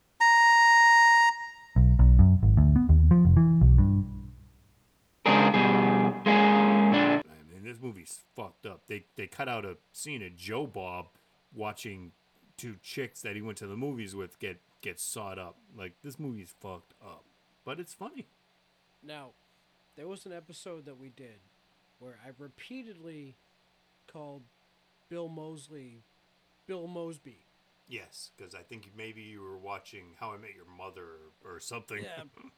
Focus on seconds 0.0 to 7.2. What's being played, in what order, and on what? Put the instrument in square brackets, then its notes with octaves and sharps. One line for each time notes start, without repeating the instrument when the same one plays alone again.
[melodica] A#5
[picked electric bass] B1
B1
F#2
G#1
D2
B3
D#2
F3
F1
E3
B1
G2
[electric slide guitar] C#3 G#3 C4 D4 G#4 A#4
B2 G3 G#4
G#3 A#3 C#4 G#4
A#2 D3 D4